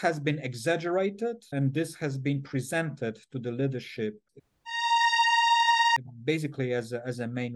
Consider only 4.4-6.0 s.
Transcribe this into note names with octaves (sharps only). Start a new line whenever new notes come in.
A#5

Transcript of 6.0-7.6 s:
basically as a, as a main